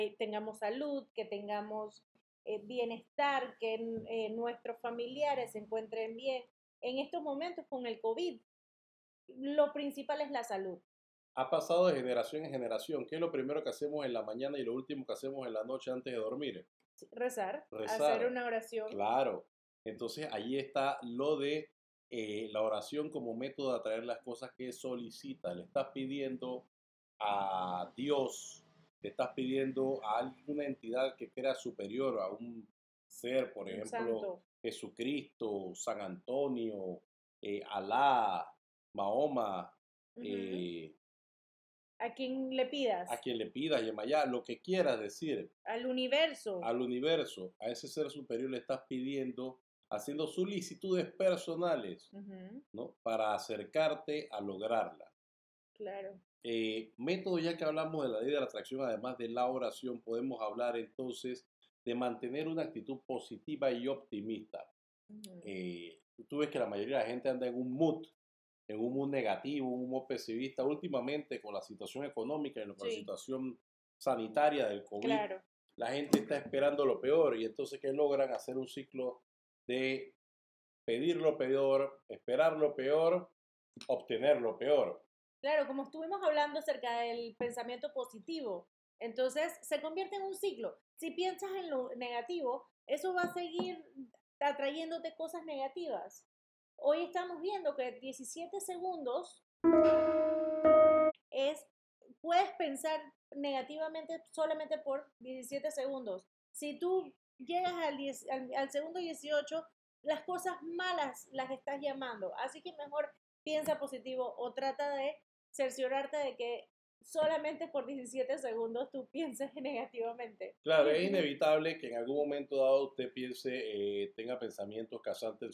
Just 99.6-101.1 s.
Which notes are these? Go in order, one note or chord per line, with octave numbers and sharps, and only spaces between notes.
E4
D#4
D#4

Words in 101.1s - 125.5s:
es, puedes pensar negativamente solamente por 17 segundos. Si tú llegas al, al, al segundo 18, las cosas malas las estás llamando. Así que mejor piensa positivo o trata de cerciorarte de que solamente por 17 segundos tú pienses negativamente. Claro, es inevitable que en algún momento dado usted piense, eh, tenga pensamientos cazantes en